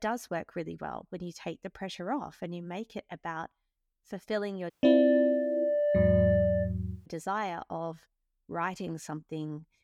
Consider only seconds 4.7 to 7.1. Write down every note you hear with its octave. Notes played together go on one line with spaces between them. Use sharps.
C4 E4 F4 D5
E2 G#2 F#3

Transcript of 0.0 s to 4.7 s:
does work really well when you take the pressure off and you make it about fulfilling your